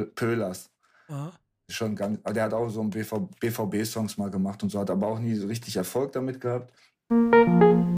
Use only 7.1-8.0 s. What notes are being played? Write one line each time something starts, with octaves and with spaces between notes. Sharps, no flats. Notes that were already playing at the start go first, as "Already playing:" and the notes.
Already playing: A#3
A#4
F3
G#4